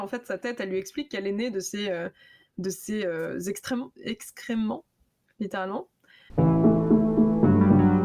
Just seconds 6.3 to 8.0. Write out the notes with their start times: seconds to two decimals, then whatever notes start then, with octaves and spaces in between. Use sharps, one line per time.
6.38 A1 E3
6.64 A3
6.90 A3
7.17 A3
7.43 G2 F#3
7.61 G3
7.70 G2
7.79 F#3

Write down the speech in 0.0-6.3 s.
En fait, sa tête, elle lui explique qu'elle est née de ses, ses excréments, littéralement.